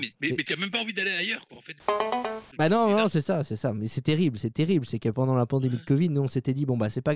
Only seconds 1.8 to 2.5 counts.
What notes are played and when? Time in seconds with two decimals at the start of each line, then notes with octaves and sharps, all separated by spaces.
1.88 G#3
2.00 A3
2.12 B3
2.24 A3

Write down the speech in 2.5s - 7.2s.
bah non, c'est non, c'est ça, c'est ça. Mais c'est terrible, c'est terrible. C'est que pendant la pandémie de Covid, nous on s'était dit bon bah c'est pas